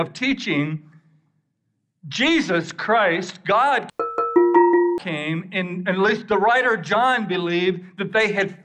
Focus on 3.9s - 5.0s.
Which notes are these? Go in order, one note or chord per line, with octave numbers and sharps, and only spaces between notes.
A#4
A#4
F4
F4 A#5
F4